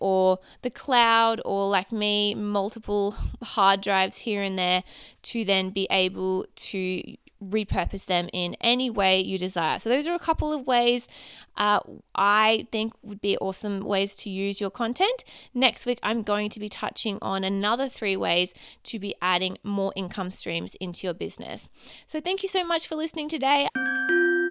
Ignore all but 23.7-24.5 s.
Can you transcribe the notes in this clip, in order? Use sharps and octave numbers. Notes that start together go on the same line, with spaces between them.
C4 G6
G#6
G6
F4 G6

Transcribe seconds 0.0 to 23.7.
or the cloud, or like me, multiple hard drives here and there to then be able to repurpose them in any way you desire. So, those are a couple of ways uh, I think would be awesome ways to use your content. Next week, I'm going to be touching on another three ways to be adding more income streams into your business. So, thank you so much for listening today.